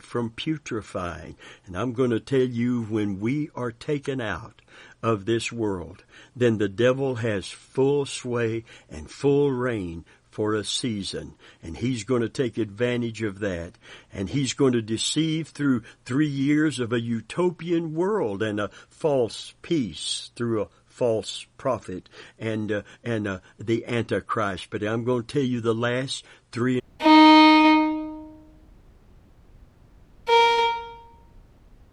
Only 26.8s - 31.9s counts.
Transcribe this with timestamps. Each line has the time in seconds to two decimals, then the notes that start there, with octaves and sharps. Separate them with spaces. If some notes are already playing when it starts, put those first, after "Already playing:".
27.02 D#4
30.28 A#4